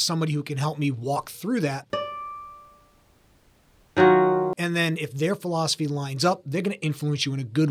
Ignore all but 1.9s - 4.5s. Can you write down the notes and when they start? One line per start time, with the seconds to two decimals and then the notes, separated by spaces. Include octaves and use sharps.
1.93 D5
3.97 D#3 F#3 F4 F#4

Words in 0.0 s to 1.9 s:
somebody who can help me walk through that.